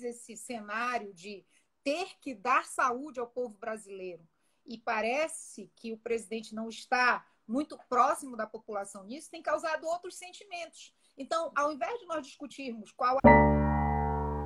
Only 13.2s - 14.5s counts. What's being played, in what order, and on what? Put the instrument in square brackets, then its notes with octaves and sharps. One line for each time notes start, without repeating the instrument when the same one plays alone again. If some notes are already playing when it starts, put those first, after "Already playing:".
[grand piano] D2 D5 A#5 B6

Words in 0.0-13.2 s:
esse cenário de ter que dar saúde ao povo brasileiro e parece que o presidente não está muito próximo da população nisso, tem causado outros sentimentos. Então, ao invés de nós discutirmos qual